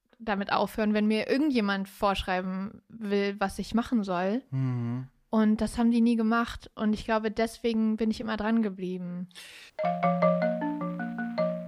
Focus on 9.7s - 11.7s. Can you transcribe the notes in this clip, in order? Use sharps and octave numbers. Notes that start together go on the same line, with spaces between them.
D#5
F3 F5
F3 F5
F3 D#5
A#3 D#5
D4
F3
A#3
A#3
F3 D#5